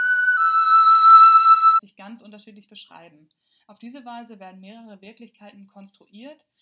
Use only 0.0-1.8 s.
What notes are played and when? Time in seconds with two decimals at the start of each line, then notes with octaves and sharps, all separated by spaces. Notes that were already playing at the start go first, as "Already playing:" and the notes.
Already playing: F#6
0.37 E6